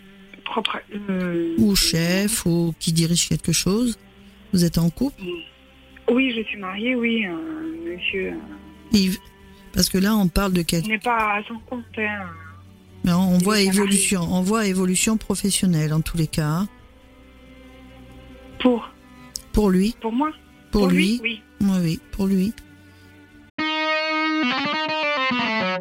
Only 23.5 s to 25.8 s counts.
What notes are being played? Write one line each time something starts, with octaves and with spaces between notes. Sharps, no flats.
D#4
B3
C4
C#4
D4
D#4
D#4
D4
C4
B3
A#3
A3
F#3